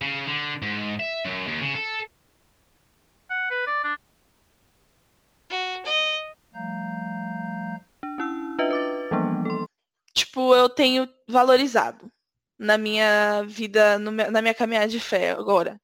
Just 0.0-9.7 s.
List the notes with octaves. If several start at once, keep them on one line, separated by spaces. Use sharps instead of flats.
C#3
D3
G#2
E5
F#2
D#2
C#3
A4
F#5
B4
D5
D4
F#4
D#5
F3 G3 A3 F5 A#5 G6
D4
C#4 E4 E6
D4 F4 B4 D#5 E5
B4 D6 A6
E3 F3 G3 A#3 B3 D4
A4 C6